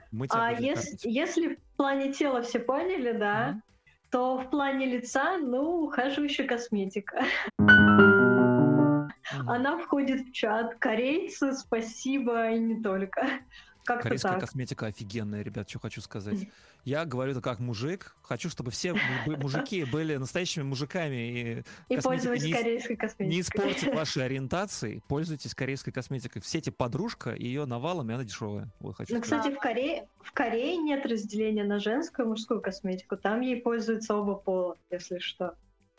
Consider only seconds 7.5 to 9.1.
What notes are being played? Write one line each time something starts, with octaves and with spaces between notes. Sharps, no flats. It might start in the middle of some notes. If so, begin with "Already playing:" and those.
G#2
F#6
G#2
E6
G3 F6
B2
B2
D3
D4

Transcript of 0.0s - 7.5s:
Мы А если, если в плане тела все поняли, да, Мгм, то в плане лица, ну, ухаживающая косметика.